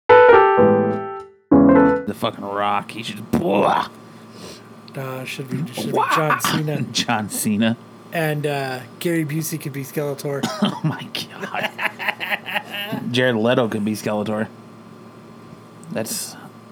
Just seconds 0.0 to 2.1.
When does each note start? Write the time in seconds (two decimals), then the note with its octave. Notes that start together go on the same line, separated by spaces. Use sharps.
0.09 A4 B4
0.29 A#4
0.33 G4 A4
0.57 A2 E3 G#3 B3
1.51 E2 C#3 E3 G#3 C#4
1.69 C5
1.75 A4 B4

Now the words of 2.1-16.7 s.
the fucking Rock. He should. Blah. Uh, should be should be John Cena John Cena. and uh, Gary Busey could be Skeletor. Oh my god. Jared Leto could be Skeletor. That's